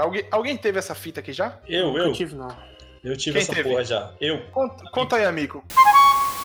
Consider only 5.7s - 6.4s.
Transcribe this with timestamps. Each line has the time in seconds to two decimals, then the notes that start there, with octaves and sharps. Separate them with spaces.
5.77 C6
5.85 G#5
5.94 C#6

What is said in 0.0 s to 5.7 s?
Alguém, alguém teve essa fita aqui já? Eu, Eu eu, tive, não. Eu tive Quem essa teve? porra já. Eu. Conta, conta aí, amigo.